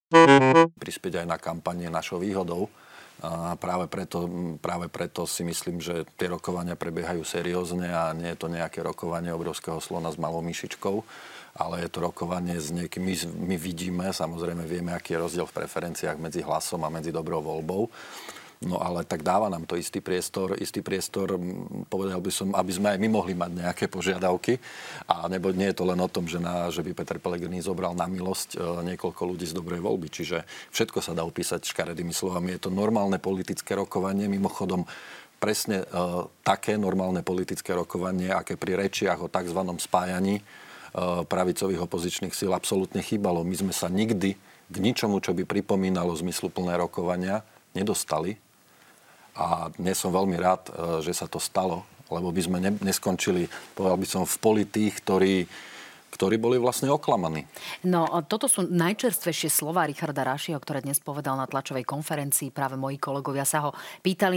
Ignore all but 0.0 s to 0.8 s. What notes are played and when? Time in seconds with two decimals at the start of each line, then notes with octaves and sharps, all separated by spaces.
0.14 E3
0.27 C#3
0.40 C3
0.53 E3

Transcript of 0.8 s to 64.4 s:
prispieť aj na kampanie našou výhodou. A práve preto, práve preto si myslím, že tie rokovania prebiehajú seriózne a nie je to nejaké rokovanie obrovského slona s malou myšičkou, ale je to rokovanie s niekým. My, my vidíme, samozrejme vieme, aký je rozdiel v preferenciách medzi hlasom a medzi dobrou voľbou. No ale tak dáva nám to istý priestor, istý priestor, povedal by som, aby sme aj my mohli mať nejaké požiadavky. A nebo nie je to len o tom, že, na, že by Peter Pellegrini zobral na milosť e, niekoľko ľudí z dobrej voľby. Čiže všetko sa dá opísať škaredými slovami. Je to normálne politické rokovanie. Mimochodom, presne e, také normálne politické rokovanie, aké pri rečiach o tzv. spájaní e, pravicových opozičných síl absolútne chýbalo. My sme sa nikdy k ničomu, čo by pripomínalo zmysluplné rokovania, nedostali. A dnes som veľmi rád, e, že sa to stalo, lebo by sme neskončili, povedal by som, v poli tých, ktorí ktorí boli vlastne oklamaní. No, toto sú najčerstvejšie slova Richarda Rašiho, ktoré dnes povedal na tlačovej konferencii. Práve moji kolegovia sa ho pýtali